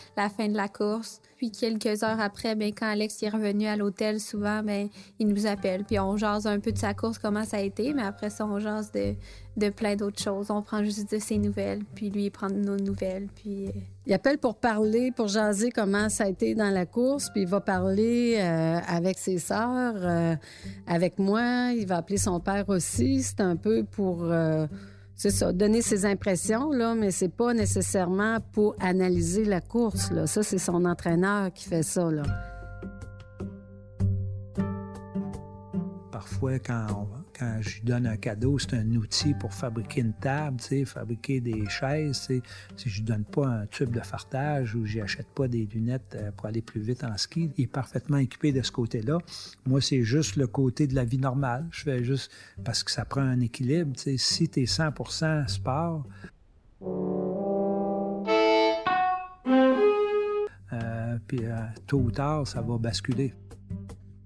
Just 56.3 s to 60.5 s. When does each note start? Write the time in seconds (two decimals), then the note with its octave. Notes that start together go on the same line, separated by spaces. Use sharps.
56.82 G2 D3 F#3
57.34 G#2 E3 G3
58.28 E4 A4
58.87 F#4
59.47 C4
59.75 G#4